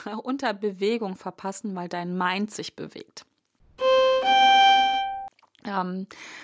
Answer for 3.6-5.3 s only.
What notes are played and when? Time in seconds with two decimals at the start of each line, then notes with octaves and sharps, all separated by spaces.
3.81 C5
4.24 G5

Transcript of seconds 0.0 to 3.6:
unter Bewegung verpassen weil dein Mind sich bewegt.